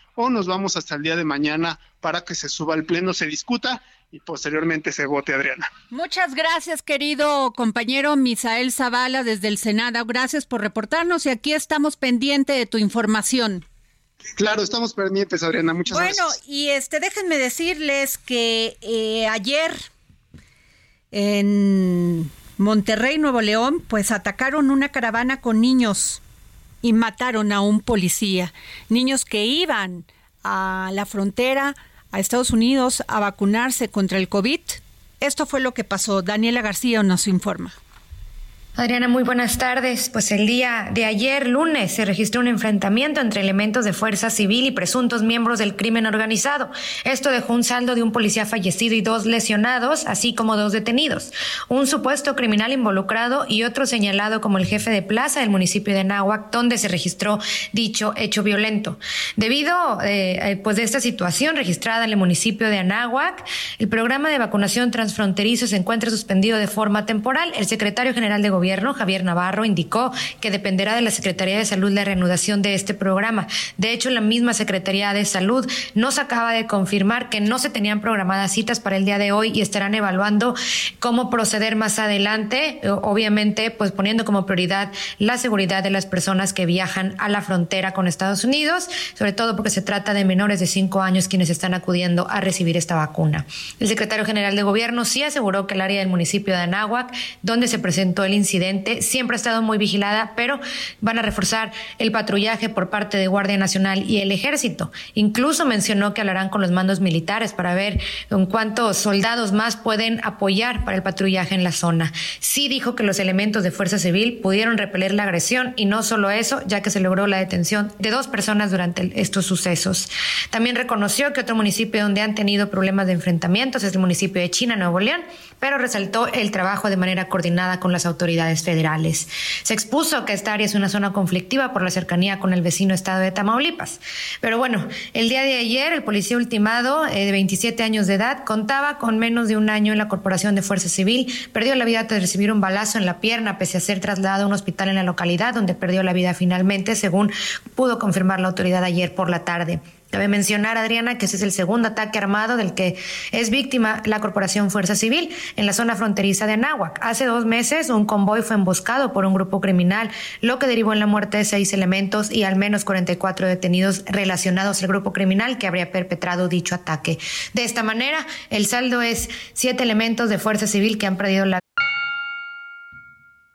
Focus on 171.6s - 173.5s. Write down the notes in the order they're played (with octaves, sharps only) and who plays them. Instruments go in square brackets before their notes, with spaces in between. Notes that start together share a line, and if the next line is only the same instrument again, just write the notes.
[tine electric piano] F6 C#7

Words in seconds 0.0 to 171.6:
o nos vamos hasta el día de mañana para que se suba al pleno, se discuta y posteriormente se vote, Adriana. Muchas gracias, querido compañero Misael Zavala desde el Senado. Gracias por reportarnos y aquí estamos pendientes de tu información. Claro, estamos pendientes, Adriana. Muchas gracias. Bueno, y este, déjenme decirles que eh, ayer en Monterrey, Nuevo León, pues atacaron una caravana con niños y mataron a un policía. Niños que iban a la frontera a Estados Unidos a vacunarse contra el COVID. Esto fue lo que pasó. Daniela García nos informa. Adriana, muy buenas tardes. Pues el día de ayer, lunes, se registró un enfrentamiento entre elementos de fuerza civil y presuntos miembros del crimen organizado. Esto dejó un saldo de un policía fallecido y dos lesionados, así como dos detenidos. Un supuesto criminal involucrado y otro señalado como el jefe de plaza del municipio de Nahuac, donde se registró dicho hecho violento. Debido eh, eh, pues de esta situación registrada en el municipio de Anáhuac, el programa de vacunación transfronterizo se encuentra suspendido de forma temporal. El secretario general de Gobierno, Javier Navarro, indicó que dependerá de la Secretaría de Salud la reanudación de este programa. De hecho, la misma Secretaría de Salud nos acaba de confirmar que no se tenían programadas citas para el día de hoy y estarán evaluando cómo proceder más adelante, obviamente, pues poniendo como prioridad la seguridad de las personas que viajan a la frontera con Estados Unidos, sobre todo porque se trata de menores de cinco años quienes están acudiendo a recibir esta vacuna. El secretario general de Gobierno sí aseguró que el área del municipio de Anáhuac, donde se presentó el incidente, Siempre ha estado muy vigilada, pero van a reforzar el patrullaje por parte de Guardia Nacional y el Ejército. Incluso mencionó que hablarán con los mandos militares para ver cuántos soldados más pueden apoyar para el patrullaje en la zona. Sí dijo que los elementos de Fuerza Civil pudieron repeler la agresión y no solo eso, ya que se logró la detención de dos personas durante estos sucesos. También reconoció que otro municipio donde han tenido problemas de enfrentamientos es el municipio de China, Nuevo León, pero resaltó el trabajo de manera coordinada con las autoridades federales. Se expuso que esta área es una zona conflictiva por la cercanía con el vecino estado de Tamaulipas. Pero bueno, el día de ayer el policía ultimado eh, de 27 años de edad contaba con menos de un año en la Corporación de Fuerza Civil, perdió la vida tras recibir un balazo en la pierna pese a ser trasladado a un hospital en la localidad donde perdió la vida finalmente, según pudo confirmar la autoridad ayer por la tarde. Cabe mencionar, Adriana, que ese es el segundo ataque armado del que es víctima la Corporación Fuerza Civil en la zona fronteriza de Anáhuac. Hace dos meses un convoy fue emboscado por un grupo criminal, lo que derivó en la muerte de seis elementos y al menos 44 detenidos relacionados al grupo criminal que habría perpetrado dicho ataque. De esta manera, el saldo es siete elementos de Fuerza Civil que han perdido la